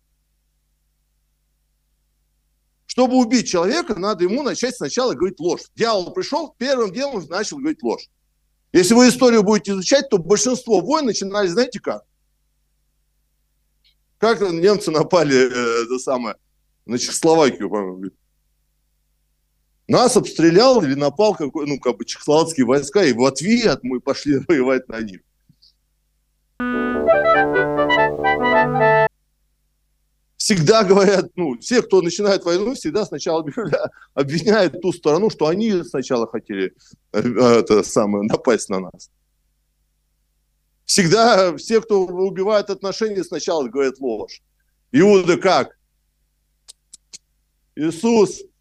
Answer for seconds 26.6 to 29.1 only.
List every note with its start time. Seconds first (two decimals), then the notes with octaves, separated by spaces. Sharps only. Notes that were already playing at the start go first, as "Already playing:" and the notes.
Already playing: B3
26.70 D2
26.92 D2
27.07 E5
27.12 D2 D5 G5
27.24 E5
27.33 D3 D5 G5
27.54 D3 G4 B4
27.75 D2 A4 D5
27.88 B5
27.96 D2 E5 A5
28.17 D2
28.24 G5 B5
28.37 B3
28.43 B5
28.52 E5 A5
28.59 D3
28.75 G5
28.79 A3 E5 A5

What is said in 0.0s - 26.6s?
Чтобы убить человека, надо ему начать сначала говорить ложь. Дьявол пришел, первым делом начал говорить ложь. Если вы историю будете изучать, то большинство войн начинали, знаете как? Как немцы напали, э, это самое, на Чехословакию, по-моему, нас обстрелял или напал какой, ну, как бы чехословацкие войска, и в ответ мы пошли воевать на них